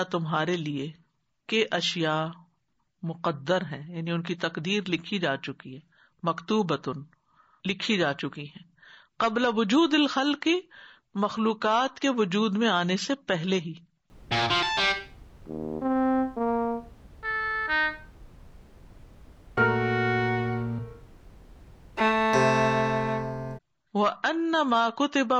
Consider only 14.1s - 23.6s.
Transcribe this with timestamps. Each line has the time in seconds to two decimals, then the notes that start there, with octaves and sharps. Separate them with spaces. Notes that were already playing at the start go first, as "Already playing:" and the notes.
14.32 A#2
14.50 F3
14.63 A5
14.77 G3
15.47 D#2
15.82 C4
16.37 A#3
17.23 A4
17.68 D#4
19.58 A#2 A3 F#4 A#4 F6
21.97 A3
22.34 C3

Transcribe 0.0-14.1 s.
تمہارے لیے کہ اشیا مقدر ہے یعنی ان کی تقدیر لکھی جا چکی ہے مکتوب لکھی جا چکی ہے قبل وجود الخل کی مخلوقات کے وجود میں آنے سے پہلے ہی۔